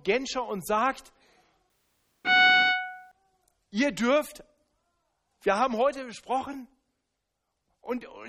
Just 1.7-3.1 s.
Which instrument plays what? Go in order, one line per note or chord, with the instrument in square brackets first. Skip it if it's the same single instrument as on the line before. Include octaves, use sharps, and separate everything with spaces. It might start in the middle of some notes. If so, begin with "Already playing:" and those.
[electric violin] F#5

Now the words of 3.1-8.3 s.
ihr dürft, wir haben heute besprochen, und, und